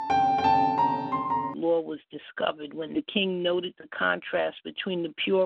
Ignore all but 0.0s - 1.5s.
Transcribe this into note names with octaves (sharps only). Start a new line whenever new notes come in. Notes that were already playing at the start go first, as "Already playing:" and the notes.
Already playing: A5
G5
G5
A5
A#5
C6
A#5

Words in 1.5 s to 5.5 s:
law was discovered. When the king noted the contrast between the pure